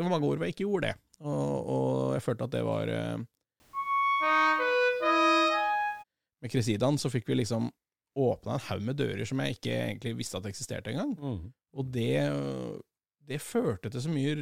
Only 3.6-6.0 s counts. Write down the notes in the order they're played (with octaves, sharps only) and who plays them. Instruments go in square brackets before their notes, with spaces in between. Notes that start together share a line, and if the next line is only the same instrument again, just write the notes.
[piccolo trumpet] C#6
[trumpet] D#4
B4
[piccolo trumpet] E4 [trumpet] D#5
[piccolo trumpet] G#5